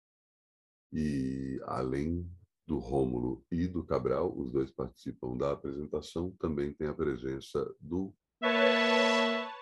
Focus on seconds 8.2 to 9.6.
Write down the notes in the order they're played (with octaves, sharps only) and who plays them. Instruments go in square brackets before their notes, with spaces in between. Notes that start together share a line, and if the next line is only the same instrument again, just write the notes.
[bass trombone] A#3 [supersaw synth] B4 C#5 A5 [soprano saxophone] E5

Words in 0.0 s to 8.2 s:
E além do Rômulo e do Cabral, os dois participam da apresentação, também tem a presença do